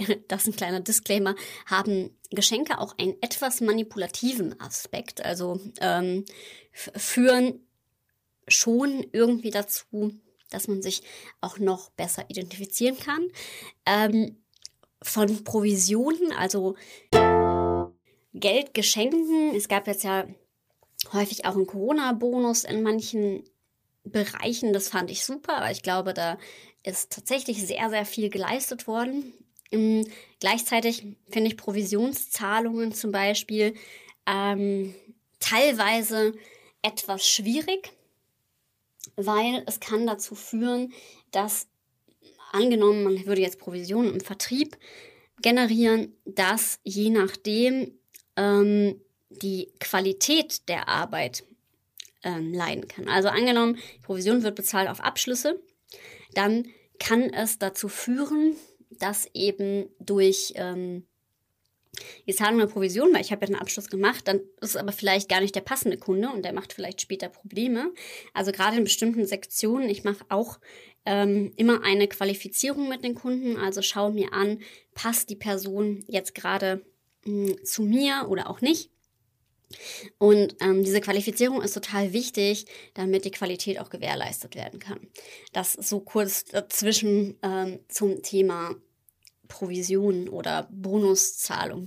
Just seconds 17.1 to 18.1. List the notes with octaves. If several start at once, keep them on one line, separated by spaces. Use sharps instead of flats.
F2 A4 E5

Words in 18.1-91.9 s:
Geldgeschenken. Es gab jetzt ja häufig auch einen Corona-Bonus in manchen Bereichen. Das fand ich super, aber ich glaube, da ist tatsächlich sehr, sehr viel geleistet worden. Ähm, gleichzeitig finde ich Provisionszahlungen zum Beispiel ähm, teilweise etwas schwierig, weil es kann dazu führen, dass angenommen, man würde jetzt Provisionen im Vertrieb generieren, dass je nachdem, ähm, die Qualität der Arbeit ähm, leiden kann. Also angenommen, die Provision wird bezahlt auf Abschlüsse, dann kann es dazu führen, dass eben durch ähm, die Zahlung der Provision, weil ich habe ja einen Abschluss gemacht, dann ist es aber vielleicht gar nicht der passende Kunde und der macht vielleicht später Probleme. Also gerade in bestimmten Sektionen, ich mache auch ähm, immer eine Qualifizierung mit den Kunden, also schaue mir an, passt die Person jetzt gerade mh, zu mir oder auch nicht. Und ähm, diese Qualifizierung ist total wichtig, damit die Qualität auch gewährleistet werden kann. Das so kurz dazwischen ähm, zum Thema Provision oder Bonuszahlung.